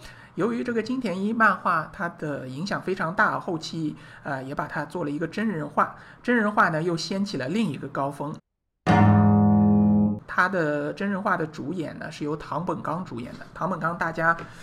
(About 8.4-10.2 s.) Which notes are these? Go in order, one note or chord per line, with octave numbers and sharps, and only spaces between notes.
E2 G#2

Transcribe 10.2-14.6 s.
它的真人化的主演呢是由唐本刚主演的，唐本刚大家